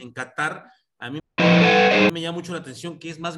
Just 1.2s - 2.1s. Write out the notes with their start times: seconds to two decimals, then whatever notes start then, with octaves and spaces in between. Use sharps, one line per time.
1.39 F3 E4 B4 D#5
1.61 A4 B4 F#5
1.91 G3 G#3 D#4 G#4 C5 D#5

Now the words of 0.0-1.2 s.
en Qatar, a mí